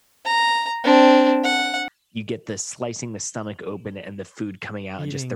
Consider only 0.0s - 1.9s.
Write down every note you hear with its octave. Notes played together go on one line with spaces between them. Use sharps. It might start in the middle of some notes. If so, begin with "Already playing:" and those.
A#5
C4 D4
F#5